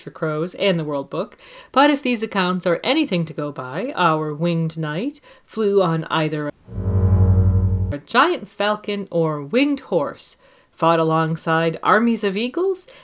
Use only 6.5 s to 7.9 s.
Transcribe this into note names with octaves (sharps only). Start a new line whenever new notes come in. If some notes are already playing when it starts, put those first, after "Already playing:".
G#1 F#2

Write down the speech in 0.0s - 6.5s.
for Crows and the World Book. But if these accounts are anything to go by, our Winged Knight flew on either